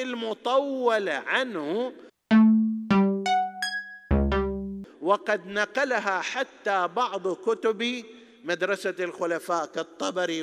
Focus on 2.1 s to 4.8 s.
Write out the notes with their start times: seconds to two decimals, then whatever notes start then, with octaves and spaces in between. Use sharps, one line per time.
2.31 A3
2.91 G3
3.26 F#5
3.62 G#6
4.11 C#2
4.32 G3